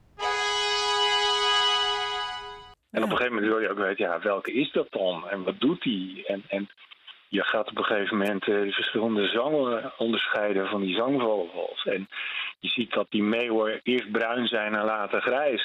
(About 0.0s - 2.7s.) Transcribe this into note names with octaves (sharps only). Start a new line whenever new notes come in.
G#4 F#5 B5